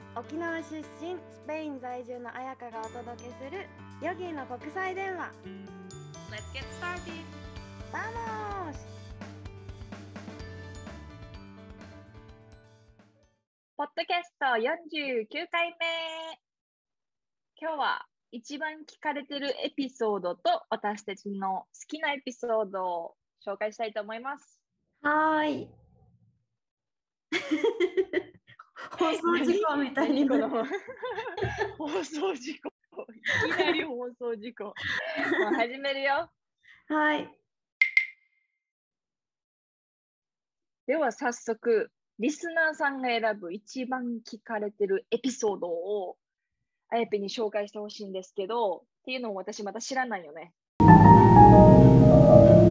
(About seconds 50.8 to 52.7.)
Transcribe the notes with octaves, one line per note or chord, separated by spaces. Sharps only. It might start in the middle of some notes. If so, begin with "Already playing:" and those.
Already playing: A1 G#2 E3 A#3 A#5
G3 A5
A#2 A#5
G3
B1 G#5
A#3 D#5
C3
E3
C#2 D#5
D5
C#2
D#5
A2 D5
D#5
F3